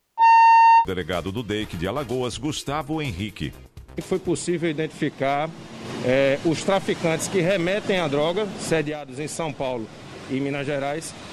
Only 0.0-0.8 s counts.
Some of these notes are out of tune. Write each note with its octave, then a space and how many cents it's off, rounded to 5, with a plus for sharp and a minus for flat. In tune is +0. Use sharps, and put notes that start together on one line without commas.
A#5 -35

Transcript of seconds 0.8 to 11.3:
delegado do DEIC de Alagoas, Gustavo Henrique. Foi possível identificar eh, os traficantes que remetem a droga, sediados em São Paulo e Minas Gerais,